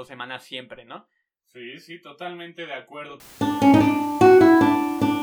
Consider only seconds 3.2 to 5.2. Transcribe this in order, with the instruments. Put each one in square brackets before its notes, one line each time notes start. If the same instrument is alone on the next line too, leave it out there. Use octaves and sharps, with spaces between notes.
[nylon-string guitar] D4
C#4
D#4
D4
F#4
E4
D4
D4